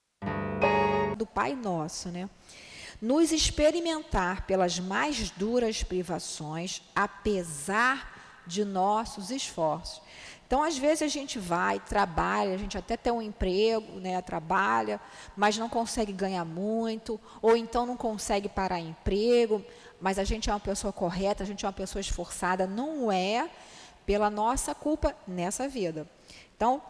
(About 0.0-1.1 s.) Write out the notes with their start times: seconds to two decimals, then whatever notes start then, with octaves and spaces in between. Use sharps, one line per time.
0.22 D2 G2
0.62 G#4 C#5 A#5 D#7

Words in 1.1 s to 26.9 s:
do Pai nosso, né? Nos experimentar pelas mais duras privações, apesar de nossos esforços. Então, às vezes a gente vai, trabalha, a gente até tem um emprego, né, trabalha, mas não consegue ganhar muito, ou então não consegue parar emprego, mas a gente é uma pessoa correta, a gente é uma pessoa esforçada, não é pela nossa culpa nessa vida. Então,